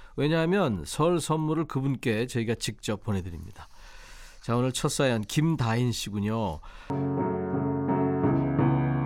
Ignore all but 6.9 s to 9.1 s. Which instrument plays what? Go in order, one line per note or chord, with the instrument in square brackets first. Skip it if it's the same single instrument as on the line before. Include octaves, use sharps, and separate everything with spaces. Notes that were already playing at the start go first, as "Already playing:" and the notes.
Already playing: [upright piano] F#2 C#3 F#3 A3
F#2 C#3 F#3 A3
F#2 C#3 F#3 A3
F#2 C#3 F#3 A3
C#2 C#3 E3 B3
C#2 C#3 E3 B3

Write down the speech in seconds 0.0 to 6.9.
왜냐하면 설 선물을 그분께 저희가 직접 보내드립니다. 자, 오늘 첫 사연 김다인 씨군요.